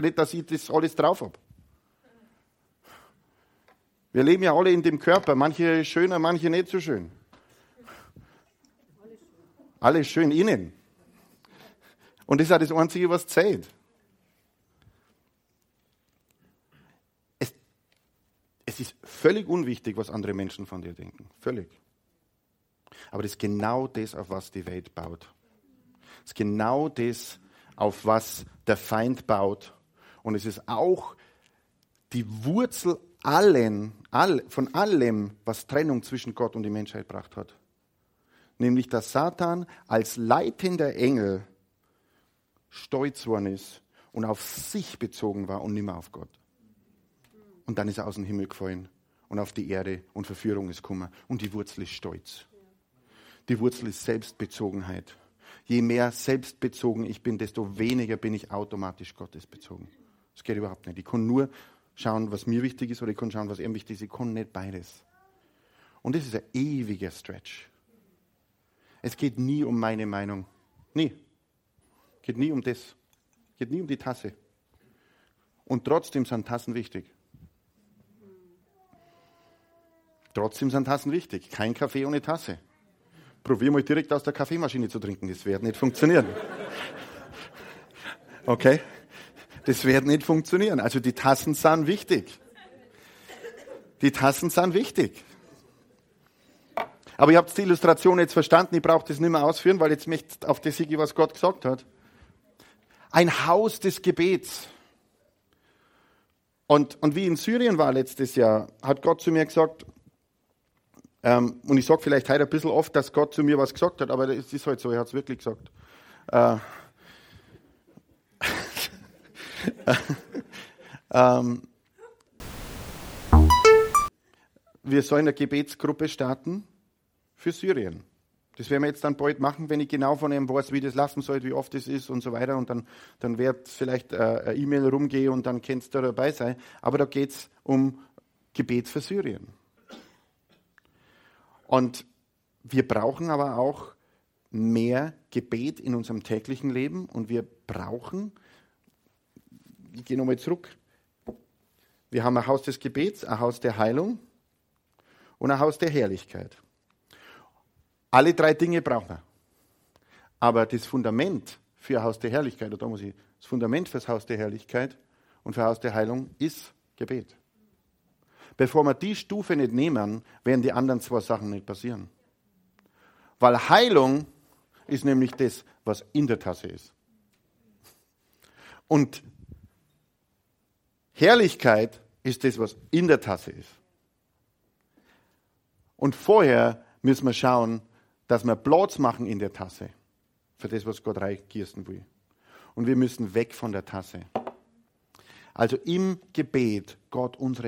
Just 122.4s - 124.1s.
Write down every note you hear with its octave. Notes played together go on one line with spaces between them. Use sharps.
D#2
B5
A4
D6